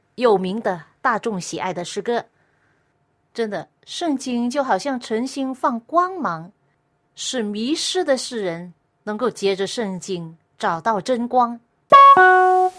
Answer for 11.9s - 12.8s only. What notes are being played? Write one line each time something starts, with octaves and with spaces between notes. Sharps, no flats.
C#5
F#4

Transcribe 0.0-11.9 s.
有名的大众喜爱的诗歌。真的，圣经就好像晨星放光芒，使迷失的世人能够借着圣经找到真光。